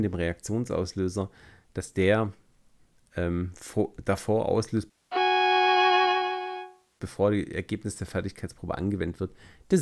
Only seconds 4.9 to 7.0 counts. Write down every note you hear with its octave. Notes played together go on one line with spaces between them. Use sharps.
F#4 G#5